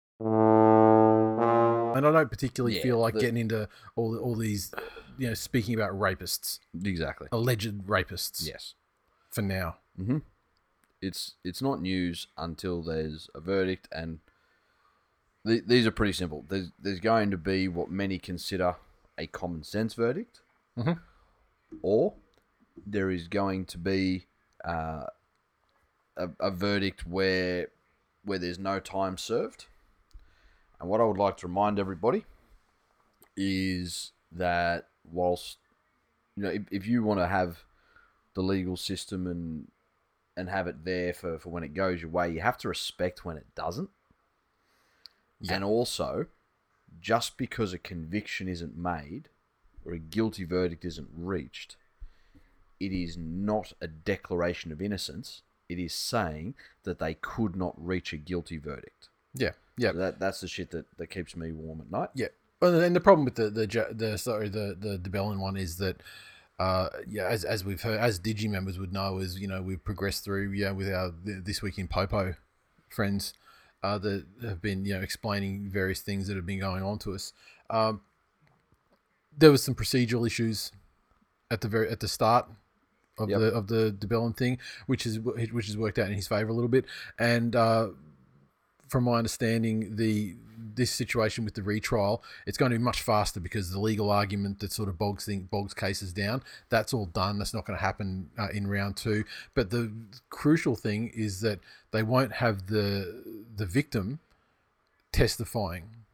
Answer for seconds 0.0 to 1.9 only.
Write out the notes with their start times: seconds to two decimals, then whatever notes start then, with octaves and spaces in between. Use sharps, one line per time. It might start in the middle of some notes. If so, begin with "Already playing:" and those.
0.21 A2
1.38 A#2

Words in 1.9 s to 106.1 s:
And I don't particularly Yeah, feel like the- getting into all all these, you know, speaking about rapists, Exactly. alleged rapists. Yes. For now, It's it's not news until there's a verdict, and th- these are pretty simple. There's there's going to be what many consider a common sense verdict, Mhm. or there is going to be uh, a, a verdict where where there's no time served. And what I would like to remind everybody is that whilst you know if, if you want to have the legal system and and have it there for, for when it goes your way, you have to respect when it doesn't. And also, just because a conviction isn't made or a guilty verdict isn't reached, it is not a declaration of innocence. It is saying that they could not reach a guilty verdict. yeah, yeah. So that that's the shit that, that keeps me warm at night. Yeah, well, and the problem with the the the sorry the the De Belin one is that. Uh, yeah, as, as we've heard, as Digi members would know, is you know we've progressed through yeah with our this week in Popo friends uh, that have been you know explaining various things that have been going on to us. Um, there was some procedural issues at the very at the start of Yep. the of the De Belin thing, which is which has worked out in his favor a little bit, and uh, from my understanding, the this situation with the retrial, it's going to be much faster because the legal argument that sort of bogs thing, bogs cases down, that's all done. That's not going to happen uh, in round two. But the crucial thing is that they won't have the the victim testifying